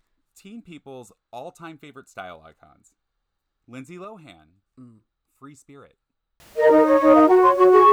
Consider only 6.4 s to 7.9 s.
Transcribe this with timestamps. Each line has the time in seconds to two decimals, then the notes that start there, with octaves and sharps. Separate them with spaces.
6.56 A#4 D#5
6.71 D#4
6.86 C#5
7.00 D#4
7.15 A#4 F5
7.29 F#4 F#5
7.43 C#5 C6
7.58 F#4 C#6
7.72 G#4 C#6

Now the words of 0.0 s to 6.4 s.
Teen People's all-time favorite style icons: Lindsay Lohan, Mm. free spirit;